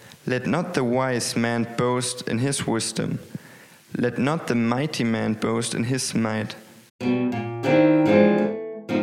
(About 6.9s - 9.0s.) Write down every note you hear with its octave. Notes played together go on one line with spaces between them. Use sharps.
B2 G3
A#2
D#3 C4 D4 E4 G4
E3 F3 G#3 C4 D4
A3
F3 C4 D#4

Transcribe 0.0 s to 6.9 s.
Let not the wise man boast in his wisdom, let not the mighty man boast in his might,